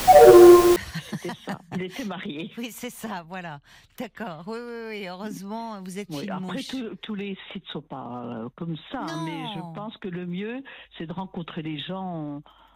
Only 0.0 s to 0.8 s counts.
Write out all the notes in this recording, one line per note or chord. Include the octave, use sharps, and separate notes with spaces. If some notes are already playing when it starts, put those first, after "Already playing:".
F#5
D5
A#4
F#4
F4